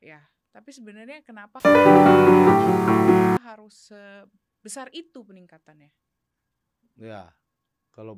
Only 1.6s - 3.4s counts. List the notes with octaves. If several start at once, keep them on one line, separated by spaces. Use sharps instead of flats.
G2 D5
B4
D3 F#3 G4
G4
G2 F#4
D3 F#3
A2 G4
F#3
A2
F#3